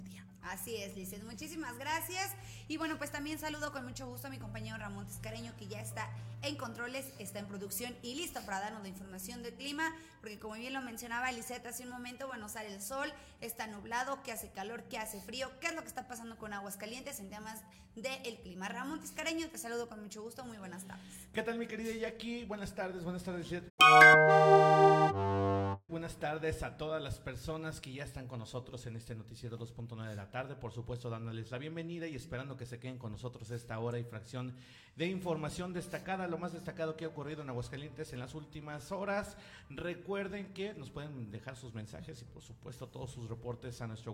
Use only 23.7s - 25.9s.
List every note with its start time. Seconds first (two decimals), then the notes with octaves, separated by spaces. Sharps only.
23.81 D#3 F#5 C#6 D#6 D#7 G7
24.01 G6 G#6 C7
24.28 G4
25.10 G2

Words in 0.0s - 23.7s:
día. Así es, Lizeth. Muchísimas gracias. Y bueno, pues también saludo con mucho gusto a mi compañero Ramón Tiscareño, que ya está en controles, está en producción y listo para darnos la información del clima, porque como bien lo mencionaba Lizeth hace un momento, bueno, sale el sol, está nublado, que hace calor, que hace frío, qué es lo que está pasando con aguas calientes en temas del clima. Ramón Tiscareño, te saludo con mucho gusto, muy buenas tardes. ¿Qué tal mi querida Jackie? Buenas tardes, buenas tardes, Lizeth.